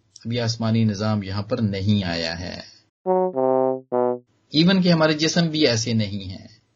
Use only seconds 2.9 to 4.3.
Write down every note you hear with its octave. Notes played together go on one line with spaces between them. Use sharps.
F#3
C3
B2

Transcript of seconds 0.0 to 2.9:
अभी आसमानी निज़ाम यहाँ पर नहीं आया है।